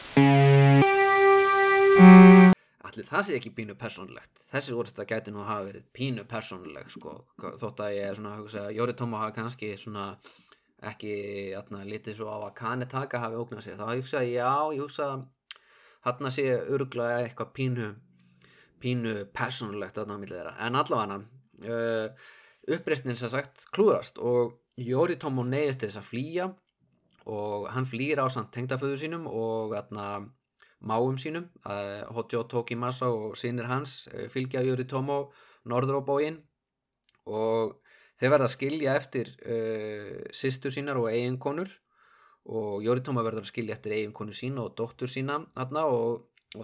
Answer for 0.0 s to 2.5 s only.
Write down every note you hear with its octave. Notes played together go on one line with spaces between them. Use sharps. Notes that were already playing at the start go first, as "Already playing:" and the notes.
C#3
G4
F#3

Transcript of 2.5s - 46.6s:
allir það sé ekki pínu persónulegt. Þessi orðist að gæti nú að hafa verið pínu persónulegt sko, þótt að ég er svona hugsa Jóri Tómo hafa kannski svona ekki atna, litið svo á að Kanetaka hafi ógnað sig, þá hugsa ég já, ég hugsa hann að sé örglaði eitthvað pínu pínu persónulegt að námiðlega þeirra, en allavega uh, uppreistnin sem sagt klúrast og Jóri Tómo neyðist þess að flýja og hann flýr á samt tengdaföðu sínum og atna, máum sínum. Uh, Hojo Tokimasa og sínir hans uh, fylgja Jóri Tomo norður á bóin og þeir verða að skilja eftir uh, sýstur sínar og eiginkonur. Og Jóri Tomo verður að skilja eftir eiginkonu sín og dóttur sína atna, og, og